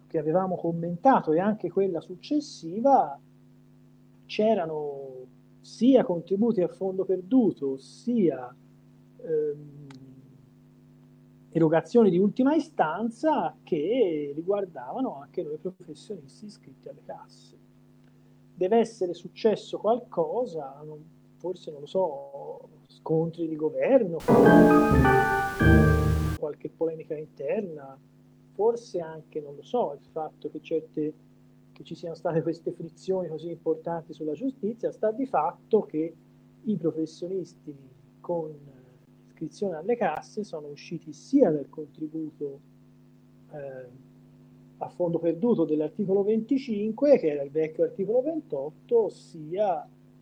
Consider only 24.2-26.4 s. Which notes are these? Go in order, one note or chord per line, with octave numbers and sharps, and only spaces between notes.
C#3 G3 A3 A#3 G#4 B4
F3 A3 D4 D#5 G#5 G6
D#6
D2 C3 A4 A6
G4 G5 A5 D6 F#6
D#2 A2 D#3 D6 G6 G#6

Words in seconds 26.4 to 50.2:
qualche polemica interna, forse anche, non lo so, il fatto che, certe, che ci siano state queste frizioni così importanti sulla giustizia, sta di fatto che i professionisti con iscrizione alle casse sono usciti sia dal contributo eh, a fondo perduto dell'articolo 25, che era il vecchio articolo 28, ossia